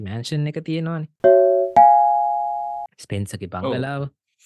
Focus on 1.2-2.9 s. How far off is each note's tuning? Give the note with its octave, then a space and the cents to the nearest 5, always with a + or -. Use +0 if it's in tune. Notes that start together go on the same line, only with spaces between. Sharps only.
F#4 +20 C#5 +0 E5 +25
F5 +0 G#5 -5